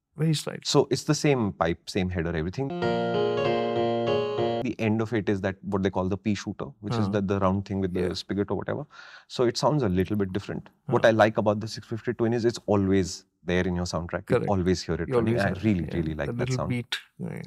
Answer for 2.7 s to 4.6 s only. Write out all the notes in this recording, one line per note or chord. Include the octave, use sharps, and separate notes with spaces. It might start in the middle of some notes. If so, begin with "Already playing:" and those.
Already playing: F3
A#2 A#4
G#3
C#5
A#2 C5
A#2
G#3 C#5
A#2